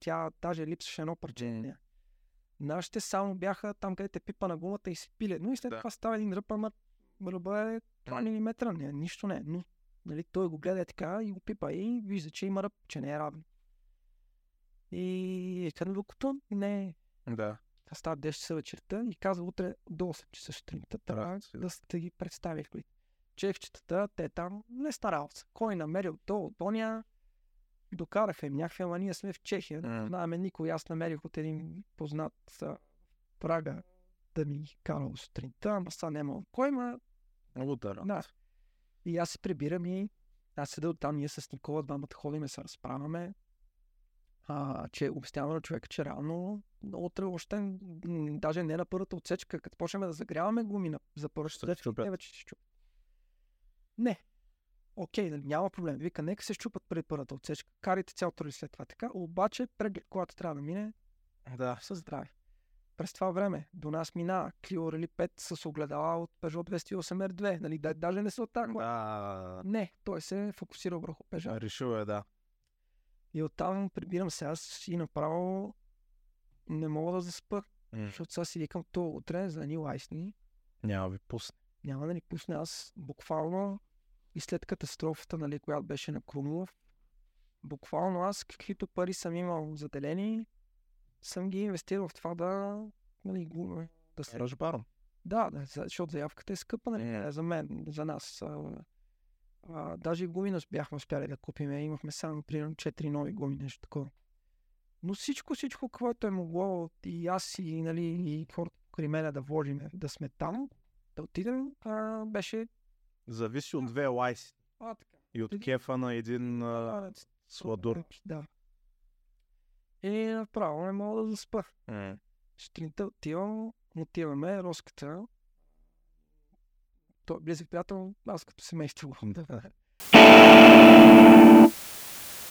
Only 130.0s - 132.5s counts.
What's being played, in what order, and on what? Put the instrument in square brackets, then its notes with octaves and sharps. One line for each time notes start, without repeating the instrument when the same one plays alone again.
[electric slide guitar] A3 A#3 D4 E4 G4 A4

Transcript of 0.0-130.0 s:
Тя даже липсваше едно парче. от М. нея. Нашите само бяха там, където е пипа на гумата и се пиле. Но и след Да. това става един ръб, ама ръба е 2 мм. Не, нищо не е. Но нали, той го гледа така и го пипа и вижда, че има ръб, че не е равен. И е казва, докато не Да. става 10 часа вечерта и казва утре до 8 часа сутринта трябва да сте ги представили колите. Чехчетата, те там не старал се. Кой намерил то от оня, докараха им някакви, ама ние сме в Чехия. Не знаеме никой. Аз намерих от един познат а, Прага да ми карал сутринта, ама сега няма кой, ма Много да. И аз се прибирам и аз седа там, ние с Никола двамата ходиме, се разправяме. а, че обясняваме на човека, че реално утре още даже не на първата отсечка, като почнем да загряваме гуми на, за първата отсечка, те вече ще щупят. Не. Окей, нали, няма проблем. Вика, нека се щупат преди първата отсечка. Карайте цялото ли след това така. Обаче преглед, когато трябва да мине, Да. със здраве. През това време до нас мина Clio Rally 5 с огледала от Peugeot 208 R2. Нали, да, даже не са от тази кола. Да. Не, той се е фокусирал върху Peugeot. Решил е, да. И оттам прибирам се аз и направо не мога да заспа. М. Защото сега си викам, то утре за ни лайсни Няма ви пусне. няма да ни пусне. Аз буквално и след катастрофата, нали, която беше на Крумлов, буквално аз каквито пари съм имал заделени, съм ги инвестирал в това да, нали, го- да се... Да, да, за- защото заявката е скъпа, нали, не за мен, за нас. А, а, даже и бяхме успяли да купим. Имахме само, примерно, 4 нови гуми, нещо такова. Но всичко, всичко, което е могло и аз и, нали, и хората при мен да вложим, да сме там, да отидем, а, беше... Зависи от две лайси. А, така. И от кефа на един а, сладур. Да. И направо не мога да заспа. М. Сутринта отивам, отиваме, Роската. Той е близък приятел, аз като семейство го, да,